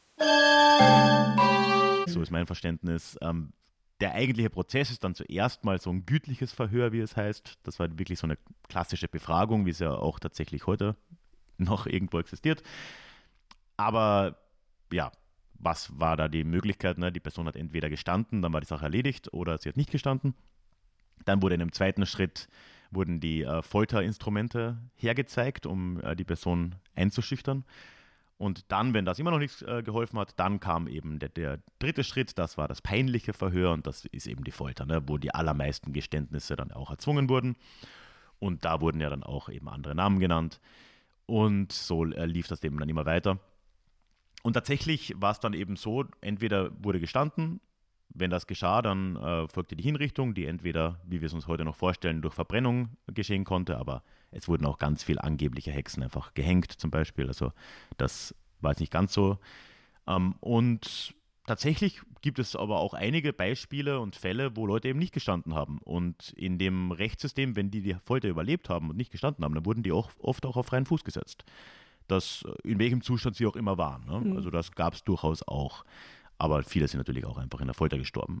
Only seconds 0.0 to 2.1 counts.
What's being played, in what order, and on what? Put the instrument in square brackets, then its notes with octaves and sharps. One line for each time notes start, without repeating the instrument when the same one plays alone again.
[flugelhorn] D4 [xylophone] D#5 [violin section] A5 G6 G#6
[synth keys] C3 G#3 A3 [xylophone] C5 G5
[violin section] G4 [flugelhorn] C#5 [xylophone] B5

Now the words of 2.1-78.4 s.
so ist mein Verständnis. Ähm, der eigentliche Prozess ist dann zuerst mal so ein gütliches Verhör, wie es heißt. Das war wirklich so eine klassische Befragung, wie es ja auch tatsächlich heute noch irgendwo existiert. Aber ja, was war da die Möglichkeit? Ne? Die Person hat entweder gestanden, dann war die Sache erledigt, oder sie hat nicht gestanden. Dann wurde in einem zweiten Schritt wurden die äh, Folterinstrumente hergezeigt, um äh, die Person einzuschüchtern. Und dann, wenn das immer noch nichts äh, geholfen hat, dann kam eben der, der, dritte Schritt, das war das peinliche Verhör und das ist eben die Folter, ne, wo die allermeisten Geständnisse dann auch erzwungen wurden. Und da wurden ja dann auch eben andere Namen genannt. Und so äh, lief das eben dann immer weiter. Und tatsächlich war es dann eben so, entweder wurde gestanden, wenn das geschah, dann äh, folgte die Hinrichtung, die entweder, wie wir es uns heute noch vorstellen, durch Verbrennung geschehen konnte, aber es wurden auch ganz viel angebliche Hexen einfach gehängt zum Beispiel. Also das war jetzt nicht ganz so. Ähm, und tatsächlich gibt es aber auch einige Beispiele und Fälle, wo Leute eben nicht gestanden haben. Und in dem Rechtssystem, wenn die die Folter überlebt haben und nicht gestanden haben, dann wurden die auch oft auch auf freien Fuß gesetzt das, in welchem Zustand sie auch immer waren. Ne? Mhm. Also das gab es durchaus auch. Aber viele sind natürlich auch einfach in der Folter gestorben.